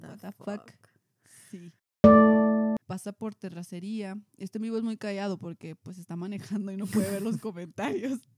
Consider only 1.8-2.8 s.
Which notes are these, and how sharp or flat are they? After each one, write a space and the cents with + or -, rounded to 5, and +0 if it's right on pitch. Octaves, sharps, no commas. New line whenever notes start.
A3 +0 D5 +0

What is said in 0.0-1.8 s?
what the fuck. Sí,